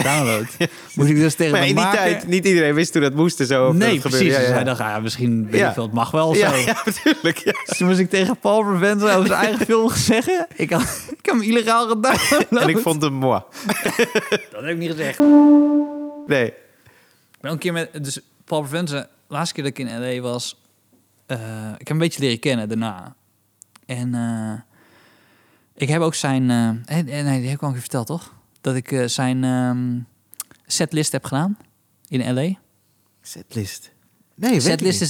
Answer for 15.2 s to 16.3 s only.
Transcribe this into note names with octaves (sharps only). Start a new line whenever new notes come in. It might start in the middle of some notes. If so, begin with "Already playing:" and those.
Already playing: D4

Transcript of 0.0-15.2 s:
gedownload. Moest ik dus tegen Maar in die maken. tijd, niet iedereen wist hoe dat moest en zo. Nee, precies. Dus Ja, hij ja. dacht, ah, misschien, weet Ja. ik veel, het mag wel Ja, zo. ja, natuurlijk. Ja. Dus toen moest ik tegen Paul Provenza over zijn eigen film zeggen. Ik, had, ik heb hem illegaal gedownload. En ik vond hem moi. Dat heb ik niet gezegd.